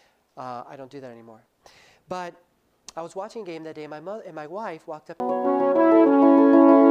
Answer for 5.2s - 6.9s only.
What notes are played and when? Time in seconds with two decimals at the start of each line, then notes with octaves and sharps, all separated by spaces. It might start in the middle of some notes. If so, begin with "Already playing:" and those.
Already playing: F#3 B3
5.29 C#5
5.44 C#4 F#4
5.60 F#3
5.75 E4 C#5
5.91 A4
6.06 C#4 C#5
6.22 E4
6.38 A4
6.53 E4
6.68 E4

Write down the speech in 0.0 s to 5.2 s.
Uh, I don't do that anymore. But I was watching a game that day, and my, mother, and my wife walked up